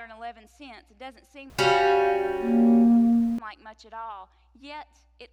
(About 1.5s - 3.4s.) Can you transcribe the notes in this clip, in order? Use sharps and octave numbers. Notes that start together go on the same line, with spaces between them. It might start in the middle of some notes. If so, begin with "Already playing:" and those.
G3 C#4 F#4 F5
A#3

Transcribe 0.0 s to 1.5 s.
and 11 cents. It doesn't seem